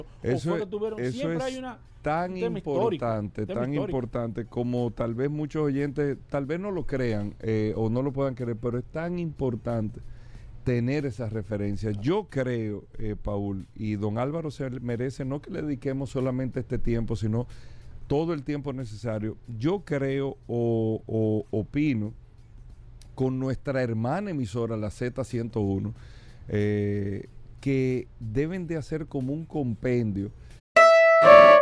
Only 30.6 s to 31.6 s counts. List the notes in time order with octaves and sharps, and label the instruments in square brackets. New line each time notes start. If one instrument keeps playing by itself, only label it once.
[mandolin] E5
[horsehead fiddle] C#5 D5